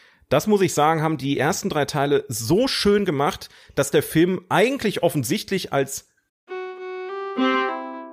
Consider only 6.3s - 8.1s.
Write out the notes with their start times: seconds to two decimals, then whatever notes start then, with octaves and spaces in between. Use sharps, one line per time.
6.48 F#4
6.78 F#4
7.08 G4
7.38 C4 G4
7.68 E4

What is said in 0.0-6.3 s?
Das muss ich sagen, haben die ersten drei Teile so schön gemacht, dass der Film eigentlich offensichtlich als